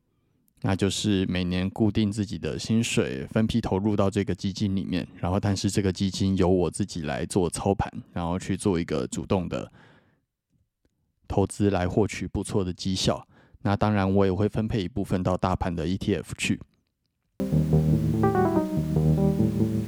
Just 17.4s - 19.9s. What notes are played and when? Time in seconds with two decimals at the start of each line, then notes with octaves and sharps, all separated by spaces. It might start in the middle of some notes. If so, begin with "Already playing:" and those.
Already playing: D#2 G3 C4
17.53 D#2
17.72 D#2
17.93 A2
18.14 A2
18.23 G4
18.35 G3 F#4
18.45 E4
18.56 F#3 D#4
18.77 D#2
18.97 D#2
19.18 G3
19.40 A2
19.60 A2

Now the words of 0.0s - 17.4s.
那就是每年固定自己的薪水，分批投入到这个基金里面，然后但是这个基金由我自己来做操盘，然后去做一个主动的投资来获取不错的绩效。那当然我也会分配一部分到大盘的 ETF 去。